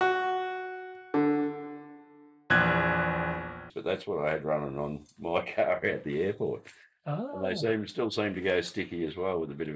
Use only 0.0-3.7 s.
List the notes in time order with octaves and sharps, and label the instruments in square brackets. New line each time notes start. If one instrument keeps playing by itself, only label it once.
[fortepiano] F#4
D3
[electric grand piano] A#1 E2 F#6 G#6